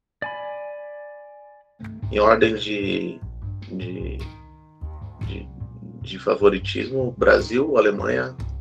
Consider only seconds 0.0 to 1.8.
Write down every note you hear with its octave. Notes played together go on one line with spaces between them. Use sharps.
D5 G#5 B5